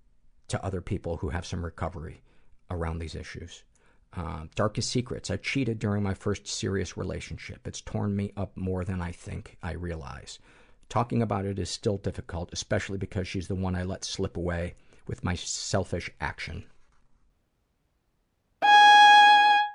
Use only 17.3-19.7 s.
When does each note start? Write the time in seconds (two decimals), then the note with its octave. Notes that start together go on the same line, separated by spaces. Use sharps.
18.64 G#5